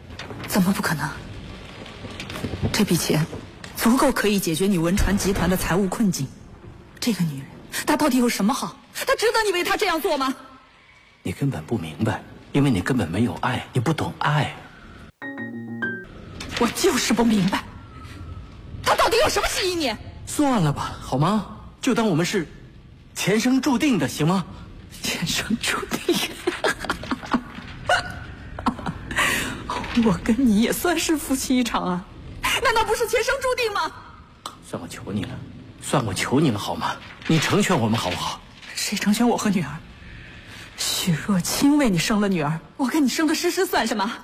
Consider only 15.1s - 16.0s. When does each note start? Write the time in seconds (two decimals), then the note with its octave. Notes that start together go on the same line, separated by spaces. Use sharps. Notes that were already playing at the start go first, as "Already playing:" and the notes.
15.22 C#4 A#6
15.37 A#2 A#6
15.53 A#2
15.68 A#2
15.82 F#3 G6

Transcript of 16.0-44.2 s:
我就是不明白，他到底有什么吸引你？算了吧，好吗？就当我们是前生注定的，行吗？前生注定。我跟你也算是夫妻一场啊，难道不是前生注定吗？算我求你了，算我求你了，好吗？你成全我们好不好？谁成全我和女儿？许若清为你生了女儿，我跟你生的诗诗算什么？